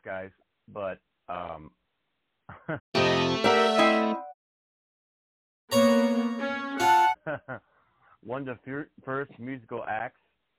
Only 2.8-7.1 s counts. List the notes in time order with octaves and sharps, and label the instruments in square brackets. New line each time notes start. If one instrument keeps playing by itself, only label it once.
[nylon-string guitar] F2 C3 [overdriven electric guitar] A3 [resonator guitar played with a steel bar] G4 [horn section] D#5
[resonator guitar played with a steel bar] G4 A#4 [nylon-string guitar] D5 F#5 [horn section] E5
[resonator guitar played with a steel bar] C4 E4 D#5
[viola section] A#3 B3 [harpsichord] C#5 A#5
[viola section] C#4
[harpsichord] F4 [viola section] F#5 [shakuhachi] A5